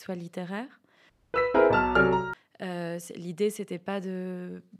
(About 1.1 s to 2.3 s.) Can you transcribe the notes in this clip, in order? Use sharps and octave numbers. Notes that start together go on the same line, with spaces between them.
B4 E6 B6
C4 E4 G#4 A#4 B4
B1 F#3 A5 F6
C3 F#3 A4 D5 G#5 F6
A#5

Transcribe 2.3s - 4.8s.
Euh, L'idée, c'était pas de,